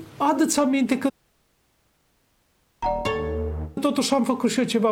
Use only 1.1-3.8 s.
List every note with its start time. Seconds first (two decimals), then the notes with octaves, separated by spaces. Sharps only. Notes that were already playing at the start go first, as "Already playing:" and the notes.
2.82 D#1 D5 F#5 A#5
3.05 D#2 A4 C#5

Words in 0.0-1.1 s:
adă-ți aminte că